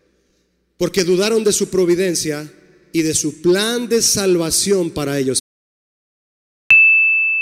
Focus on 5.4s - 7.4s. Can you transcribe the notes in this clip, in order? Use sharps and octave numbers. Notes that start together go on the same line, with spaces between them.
E7